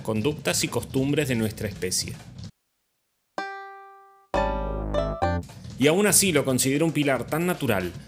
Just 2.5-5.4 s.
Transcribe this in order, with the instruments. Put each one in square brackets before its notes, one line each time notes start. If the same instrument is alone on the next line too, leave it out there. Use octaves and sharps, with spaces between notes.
[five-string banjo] G4
[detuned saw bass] G#1 [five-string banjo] G3 C#4 A5
[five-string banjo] D5 E5
[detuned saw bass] F2 [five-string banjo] D4 G5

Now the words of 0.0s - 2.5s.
conductas y costumbres de nuestra especie.